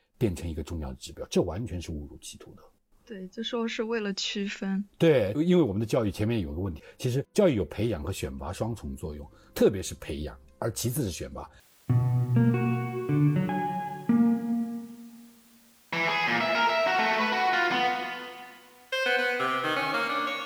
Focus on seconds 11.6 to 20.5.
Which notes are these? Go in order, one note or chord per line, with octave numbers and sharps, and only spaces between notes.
B2
A#3
F#4
D3
F#3
G#5
A#3
E3
G#4
A#2
E5
A#4
E5
F#4
A3
B4
F#4
F4
B3
C5
B3
B3
C3
D#3
C#4
A#3
D4
C#5